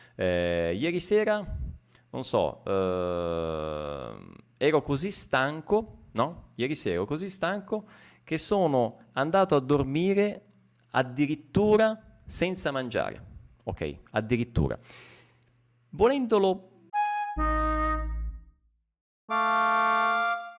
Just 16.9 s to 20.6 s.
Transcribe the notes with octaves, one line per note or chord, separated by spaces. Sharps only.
G#5
A1 D#4
A3 F5 D6